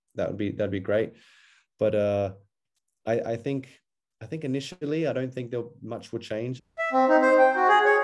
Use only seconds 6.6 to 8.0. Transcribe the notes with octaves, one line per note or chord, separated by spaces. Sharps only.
E5
C4
D#4
C5
G5
F#4
G#4
C#5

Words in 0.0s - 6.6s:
That would be that'd be great. But uh, I, I think I think initially I don't think there much will change.